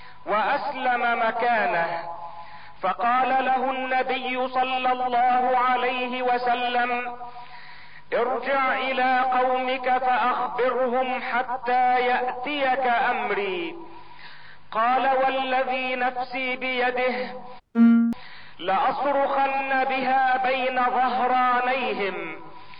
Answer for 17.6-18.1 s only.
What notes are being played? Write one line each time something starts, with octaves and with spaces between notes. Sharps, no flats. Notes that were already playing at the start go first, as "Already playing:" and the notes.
A#3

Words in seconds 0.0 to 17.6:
وأسلم مكانه فقال له النبي صلى الله عليه وسلم ارجع إلى قومك فأخبرهم حتى يأتيك أمري. قال والذي نفسي بيده